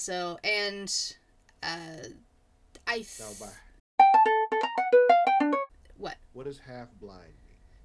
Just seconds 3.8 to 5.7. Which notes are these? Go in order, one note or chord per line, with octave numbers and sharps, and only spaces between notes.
G5
A5
A4
A4
A#5
F#5
B4
F5
G5
D4
C#5